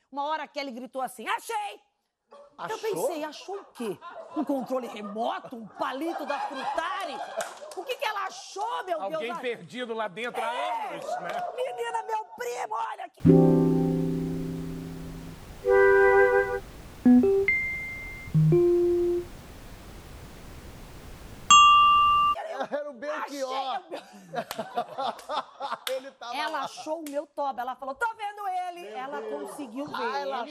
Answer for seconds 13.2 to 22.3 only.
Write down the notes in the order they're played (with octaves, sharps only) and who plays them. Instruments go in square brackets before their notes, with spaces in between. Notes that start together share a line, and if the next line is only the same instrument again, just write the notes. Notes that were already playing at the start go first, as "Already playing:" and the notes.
[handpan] E3 C4 D4 F#4 G4
[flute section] G4 B4
[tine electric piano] B3
G4
C7
D#3
F4
[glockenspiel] D6 F7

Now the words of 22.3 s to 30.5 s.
Eu Era o Belchior. o- Ele tava Ela lá. achou o meu toba. Ela falou, tô vendo ele. ela conseguiu ver Ah, ela ele.